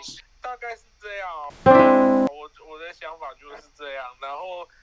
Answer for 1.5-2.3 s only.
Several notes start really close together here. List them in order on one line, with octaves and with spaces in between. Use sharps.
C4 D4 E4 G#3